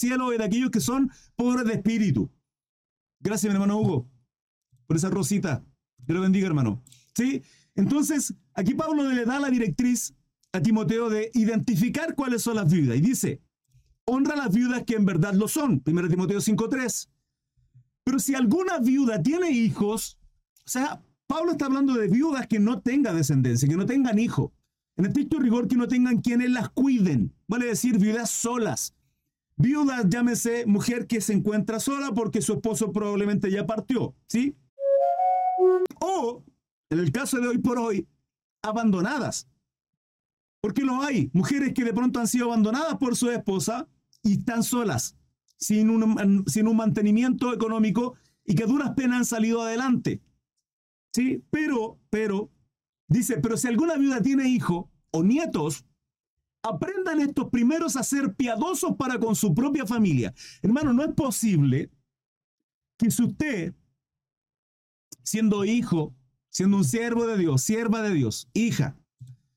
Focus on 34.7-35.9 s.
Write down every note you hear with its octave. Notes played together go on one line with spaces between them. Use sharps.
C#5
F5
F#5
F#4